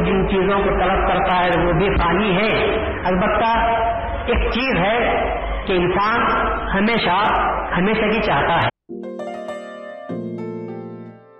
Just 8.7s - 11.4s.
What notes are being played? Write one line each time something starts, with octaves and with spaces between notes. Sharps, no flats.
G3 A#3 F4
C5
D5
F5
D#5
D5
A#2 F3 A3 C5
A4
G4